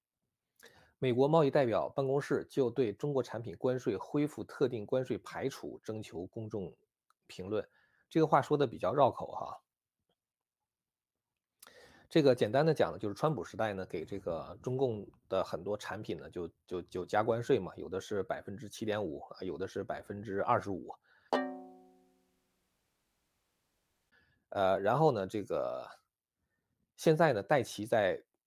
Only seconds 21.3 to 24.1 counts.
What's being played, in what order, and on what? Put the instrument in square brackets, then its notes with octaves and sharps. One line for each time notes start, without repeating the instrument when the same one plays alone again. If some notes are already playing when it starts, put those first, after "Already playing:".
[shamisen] F#3 C4 D5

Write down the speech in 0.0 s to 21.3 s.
美国贸易代表办公室就对中国产品关税恢复特定关税排除征求公众评论，这个话说的比较绕口哈。这个简单的讲呢，就是川普时代呢，给这个中共的很多产品呢，就就就加关税嘛，有的是百分之七点五啊，有的是百分之二十五，